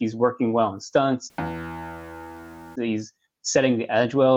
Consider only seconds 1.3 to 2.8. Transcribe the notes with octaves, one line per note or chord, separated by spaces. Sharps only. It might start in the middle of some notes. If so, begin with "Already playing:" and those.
E2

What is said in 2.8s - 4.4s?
He's setting the edge well.